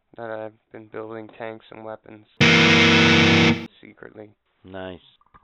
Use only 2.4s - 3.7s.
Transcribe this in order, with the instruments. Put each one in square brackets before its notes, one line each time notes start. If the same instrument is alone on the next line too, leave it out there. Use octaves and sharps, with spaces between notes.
[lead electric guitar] E3 A#3